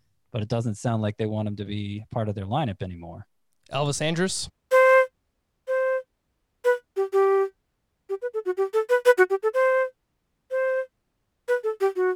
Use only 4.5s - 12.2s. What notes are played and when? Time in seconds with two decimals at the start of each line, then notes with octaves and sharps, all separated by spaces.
4.71 C5
5.68 C5
6.65 B4
6.97 G4
7.13 G4
8.09 G4
8.22 B4
8.34 A4
8.46 F#4
8.57 G4
8.73 A4
8.89 B4
9.06 B4
9.18 F#4
9.30 G4
9.43 A4
9.54 C5
10.51 C5
11.48 B4
11.64 A4
11.81 G4
11.96 F#4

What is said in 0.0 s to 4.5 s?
but it doesn't sound like they want him to be part of their lineup anymore. Elvis Andrus.